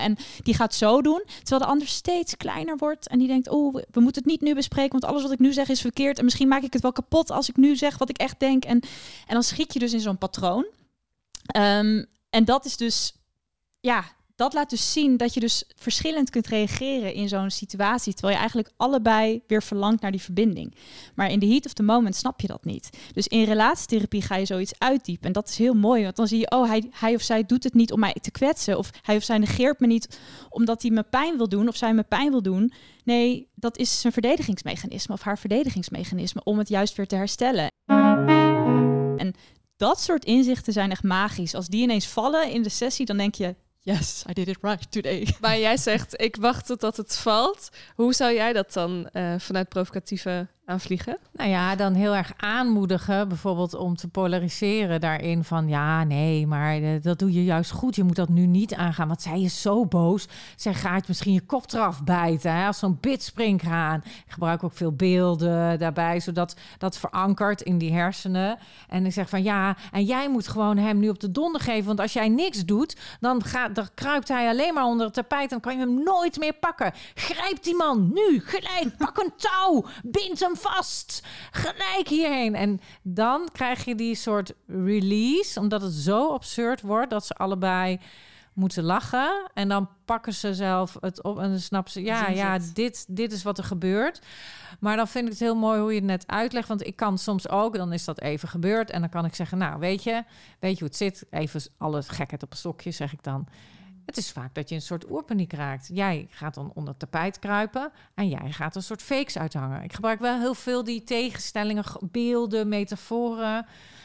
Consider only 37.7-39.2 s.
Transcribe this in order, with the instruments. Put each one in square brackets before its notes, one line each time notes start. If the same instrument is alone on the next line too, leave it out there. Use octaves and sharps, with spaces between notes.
[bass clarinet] G#3 [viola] C#4
[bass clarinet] G#3
C#3
[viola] D#4
[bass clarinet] B2
[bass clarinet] C#3 [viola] B3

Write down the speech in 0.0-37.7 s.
En die gaat zo doen, terwijl de ander steeds kleiner wordt en die denkt, oh, we moeten het niet nu bespreken, want alles wat ik nu zeg is verkeerd en misschien maak ik het wel kapot als ik nu zeg wat ik echt denk. En, en dan schiet je dus in zo'n patroon. Ehm, en dat is dus, ja, dat laat dus zien dat je dus verschillend kunt reageren in zo'n situatie, terwijl je eigenlijk allebei weer verlangt naar die verbinding. Maar in de heat of the moment snap je dat niet. Dus in relatietherapie ga je zoiets uitdiepen. En dat is heel mooi, want dan zie je, oh, hij, hij of zij doet het niet om mij te kwetsen. Of hij of zij negeert me niet omdat hij me pijn wil doen of zij me pijn wil doen. Nee, dat is zijn verdedigingsmechanisme of haar verdedigingsmechanisme om het juist weer te herstellen.